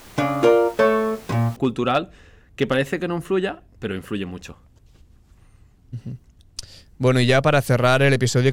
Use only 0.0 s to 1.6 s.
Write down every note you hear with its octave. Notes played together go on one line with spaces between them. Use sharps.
C#3 D4
F4 A#4 D5
A3 A4 C#5
E2 A#2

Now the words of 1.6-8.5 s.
cultural que parece que no influya, pero influye mucho. Bueno, y ya para cerrar el episodio,